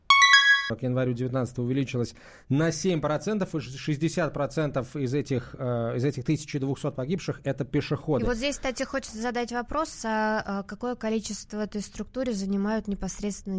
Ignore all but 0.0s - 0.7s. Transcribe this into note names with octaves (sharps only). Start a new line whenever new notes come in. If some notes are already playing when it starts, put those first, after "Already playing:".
C#6
B6
G#6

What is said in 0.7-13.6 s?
к январю 19 увеличилось на 7%, и 60% из этих, из этих 1200 погибших– это пешеходы. И вот здесь, кстати, хочется задать вопрос, а какое количество в этой структуре занимают непосредственно